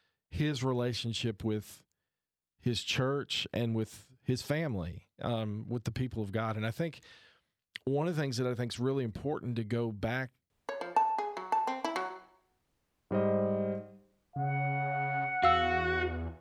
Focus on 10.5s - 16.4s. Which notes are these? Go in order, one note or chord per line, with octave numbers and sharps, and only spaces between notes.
C#5
F3
A5
G#4
F#3
A5
C4
E4
F#3
G#2 G3 C5 D#5
C#3 F#5
E2 F#4 F5 E6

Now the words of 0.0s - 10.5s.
his relationship with his church and with his family, um, with the people of God. And I think one of the things that I think is really important to go back